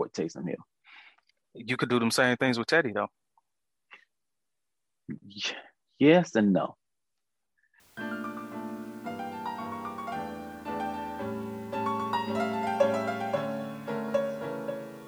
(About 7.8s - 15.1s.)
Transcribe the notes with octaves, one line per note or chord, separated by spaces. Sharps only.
A#2 A3 D4 G6
F6
D6
D6
A#2 A3 D4
G2 E3 A#3 F5
G5
A5
A#5
G2 E3 A#3 C#6
C#6
D6
C#6
F5
E2 E3 A3 D4 G5
E2 E3 A3 D4 A5
G5
A5
A2 G3 C#4
A2 G3 C#4 A5
C#6
C#6
A#5
A2 G3 C#4
E5
F5
A5
F5
G5
A2 G3 C#4 C#5
E5
F5
G5
D3 A3 C#4 C#5
D3 A3 C#4 A#4
A#4
C#5
C#3 E3 A3 C#4 A#4
C#5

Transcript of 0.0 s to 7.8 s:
with Taysom Hill. You could do them same things with Teddy, though. Yes and no.